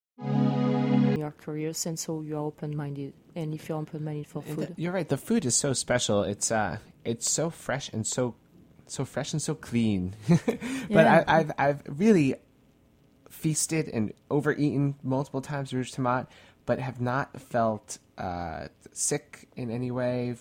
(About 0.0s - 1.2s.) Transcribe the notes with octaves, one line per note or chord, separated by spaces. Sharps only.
C#3 G#3 B3 G#4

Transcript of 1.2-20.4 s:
you are curious and so you are open minded and if you're minded for food. you're right. The food is so special. It's uh, it's so fresh and so so fresh and so clean. but yeah. I, have I've really feasted and overeaten multiple times Rouge Tomate, but have not felt uh, sick in any way.